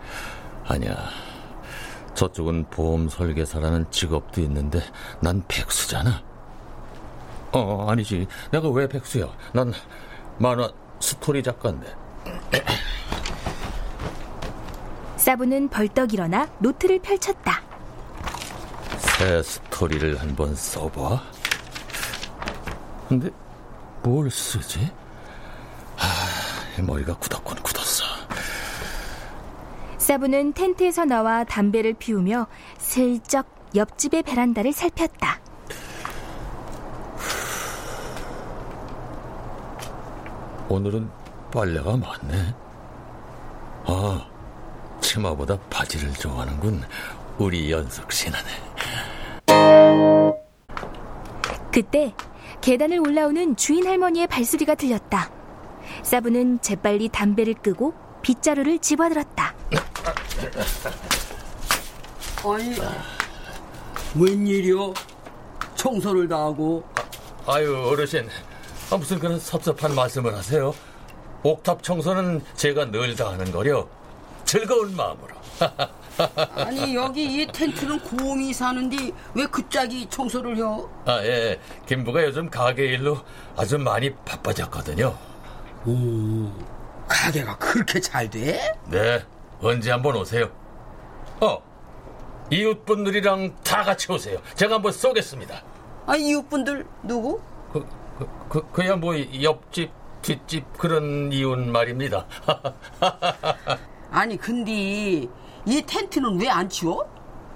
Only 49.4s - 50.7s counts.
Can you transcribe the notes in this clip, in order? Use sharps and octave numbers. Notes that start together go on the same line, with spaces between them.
G#2 D#3 C5 D#5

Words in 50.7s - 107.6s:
그때 계단을 올라오는 주인 할머니의 발소리가 들렸다. 사부는 재빨리 담배를 끄고 빗자루를 집어들었다. 아니, 웬일이요? 청소를 다 하고. 아유, 어르신. 아, 무슨 그런 섭섭한 말씀을 하세요? 옥탑 청소는 제가 늘 다 하는 거려. 즐거운 마음으로. 아니, 여기 이 텐트는 고음이 사는데 왜 그 짝이 청소를 해? 아, 예. 김부가 요즘 가게 일로 아주 많이 바빠졌거든요. 오, 가게가 그렇게 잘 돼? 네. 언제 한번 오세요. 어, 이웃분들이랑 다 같이 오세요. 제가 한번 쏘겠습니다. 아, 이웃분들 누구? 그, 그, 그, 그야 뭐 옆집, 뒷집 그런 이웃 말입니다. 아니, 근데 이 텐트는 왜 안 치워?